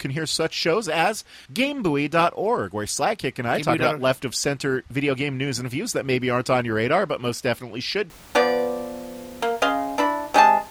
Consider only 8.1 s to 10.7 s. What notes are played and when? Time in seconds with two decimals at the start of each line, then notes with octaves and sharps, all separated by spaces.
8.35 F3 B3 D5
9.42 A#3
9.62 C#3 D#5 F5 C6
9.98 D4 E4 B5
10.34 C3 G#3 C#4 A5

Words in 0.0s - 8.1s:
can hear such shows as GameBuoy.org, where Slagkick and I talk about left of center video game news and views that maybe aren't on your radar, but most definitely should